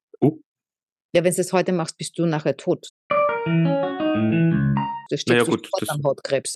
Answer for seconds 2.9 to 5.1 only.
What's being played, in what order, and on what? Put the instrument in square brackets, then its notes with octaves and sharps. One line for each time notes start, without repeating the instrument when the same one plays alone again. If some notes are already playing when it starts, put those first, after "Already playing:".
[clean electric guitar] D5
A#4
E3
C#4
F#4
D#4
A2
E3
C#2
A#5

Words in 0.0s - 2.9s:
Oh. Ja, wenn du es heute machst, bist du nachher tot.